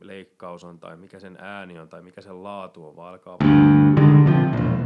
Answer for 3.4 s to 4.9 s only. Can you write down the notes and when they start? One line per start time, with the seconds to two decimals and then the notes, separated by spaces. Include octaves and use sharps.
3.41 D2 G2
3.97 D3 D#3 G3 G#3
4.25 A#1 C3 D#3 F3
4.53 E1 A#1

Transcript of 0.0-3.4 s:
leikkaus on tai mikä sen ääni on tai mikä sen laatu on, vaan alkaa